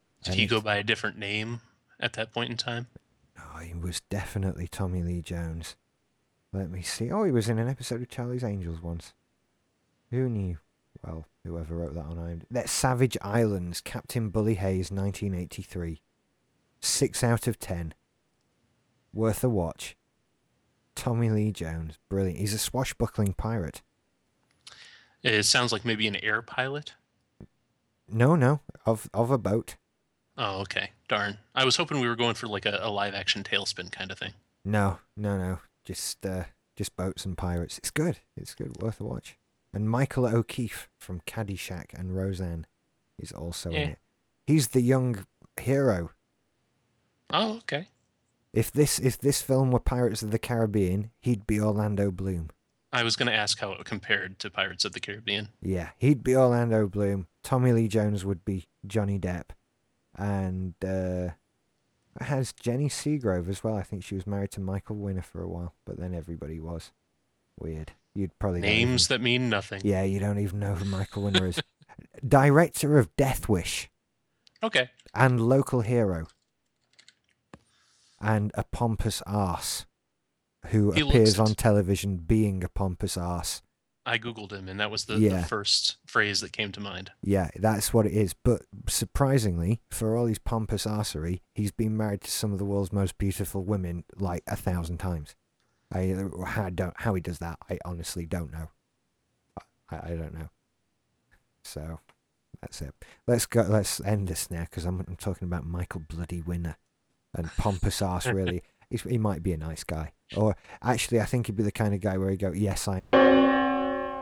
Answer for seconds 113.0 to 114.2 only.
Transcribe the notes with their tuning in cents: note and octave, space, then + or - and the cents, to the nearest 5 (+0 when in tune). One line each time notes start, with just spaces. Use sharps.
C4 +35 F#4 +0 D5 -40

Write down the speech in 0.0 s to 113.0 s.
Did And he go by a different name at that point in time? Oh, he was definitely Tommy Lee Jones. Let me see. Oh, he was in an episode of Charlie's Angels once. Who knew? Well, whoever wrote that on IMDb. That's Savage Islands, Captain Bully Hayes, 1983. Six out of ten. Worth a watch. Tommy Lee Jones, brilliant. He's a swashbuckling pirate. It sounds like maybe an air pilot. No, no, of of a boat. Oh, okay. Darn. I was hoping we were going for like a, a live action tailspin kind of thing. No, no, no. Just uh, just boats and pirates. It's good. It's good. Worth a watch. And Michael O'Keefe from Caddyshack and Roseanne is also in it. He's the young hero. Oh, okay. If this if this film were Pirates of the Caribbean, he'd be Orlando Bloom. I was going to ask how it compared to Pirates of the Caribbean. Yeah, he'd be Orlando Bloom. Tommy Lee Jones would be Johnny Depp, and uh, has Jenny Seagrove as well. I think she was married to Michael Winner for a while, but then everybody was. Weird. You'd probably Names even- that mean nothing. Yeah, you don't even know who Michael Winner is. Director of Death Wish Okay. and Local Hero. And a pompous ass who He appears on television being a pompous ass. I googled him, and that was the, Yeah. the first phrase that came to mind. Yeah, that's what it is. But surprisingly, for all his pompous arsery, he's been married to some of the world's most beautiful women like a thousand times. I how don't how he does that. I honestly don't know. I, I don't know. So that's it. Let's go. Let's end this now because I'm, I'm talking about Michael Bloody Winner and pompous ass. Really, He's, he might be a nice guy. Or actually, I think he'd be the kind of guy where he go, "Yes, I